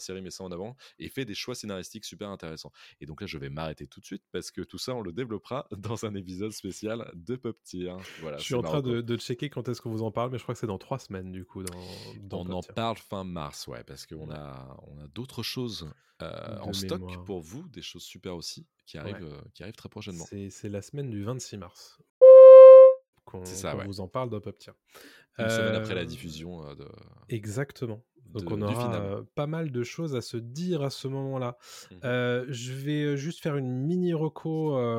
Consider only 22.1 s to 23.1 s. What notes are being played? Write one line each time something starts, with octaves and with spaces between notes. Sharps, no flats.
C5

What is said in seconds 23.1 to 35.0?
qu'on vous en parle dans. Une semaine après la diffusion. Euh, de... Exactement. Donc on aura euh, pas mal de choses à se dire à ce moment-là. Mmh euh, je vais juste faire une mini reco.